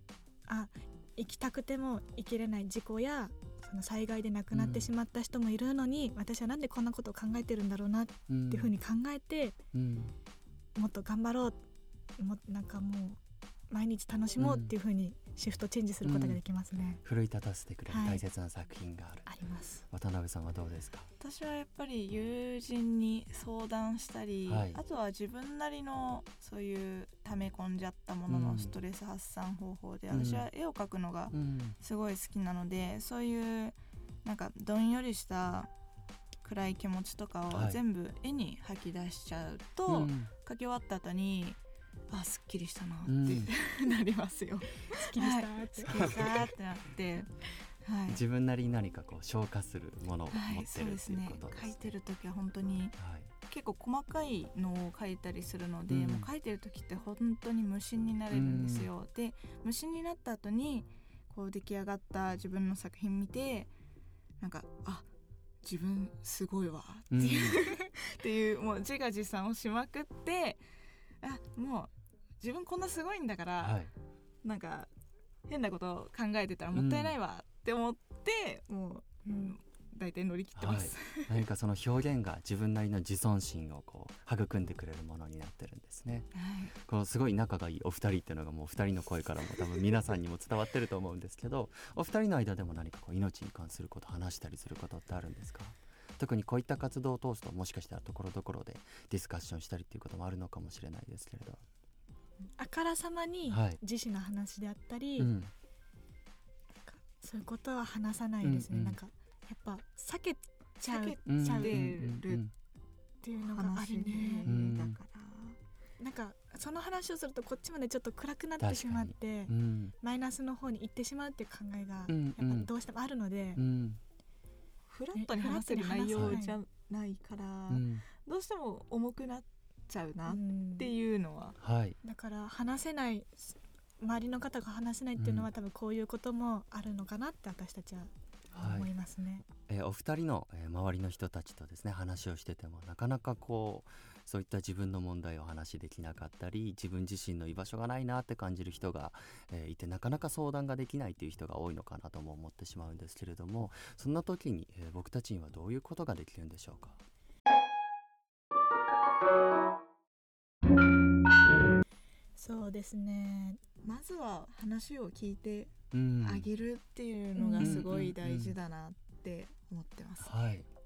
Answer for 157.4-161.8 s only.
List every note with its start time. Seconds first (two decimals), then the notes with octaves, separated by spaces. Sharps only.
157.46 G#5
158.51 D5
158.71 A#4
158.88 G#5
159.03 C#6
159.21 F#3
159.36 D#5
159.51 E4
160.63 E2 F3 C#4
160.77 F6 D7
161.25 A#5 F#6
161.45 D2 D#3
161.60 D2 G#2 F#3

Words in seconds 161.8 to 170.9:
そうですね。まずは話を聞いてあげるっていうのがすごい大事だなって思ってます、ね、はい。